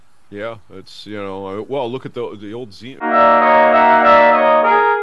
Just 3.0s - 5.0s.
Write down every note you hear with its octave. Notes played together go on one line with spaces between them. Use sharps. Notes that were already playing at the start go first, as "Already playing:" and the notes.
Already playing: A#3 D#4 F#4
D5 E5
C#5 D#5
E5 F#5
D5 E5
C#5 D#5
G#4 A#4